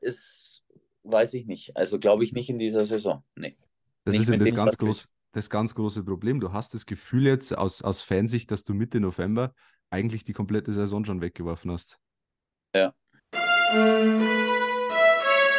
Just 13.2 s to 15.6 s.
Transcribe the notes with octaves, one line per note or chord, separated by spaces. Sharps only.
F5
A3
B4
E5
C#5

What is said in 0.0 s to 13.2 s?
ist, weiß ich nicht. Also glaube ich nicht in dieser Saison. Nee. Das Nicht ist ja das ganz, groß, das ganz große Problem. Du hast das Gefühl jetzt aus, aus Fansicht, dass du Mitte November eigentlich die komplette Saison schon weggeworfen hast.